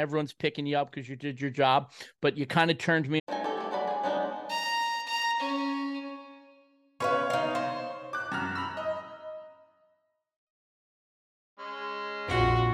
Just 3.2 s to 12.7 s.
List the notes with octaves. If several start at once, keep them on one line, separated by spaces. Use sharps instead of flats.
F3 A3 C4 D#4 G#5
G4 A4
A3 A#3
F#3 F#4 D5 B5
G#4 G#5
F#3 G#3 B3 D4 D#4
A#5
A#5
C#4
C#4 B4 C#5 F5
D#4 F5
C5
D6 F#6
F#2 A#5 F6
A#5 B5 E6
D#5
G#3 C#4
A#1 F2 F4 F#4 C6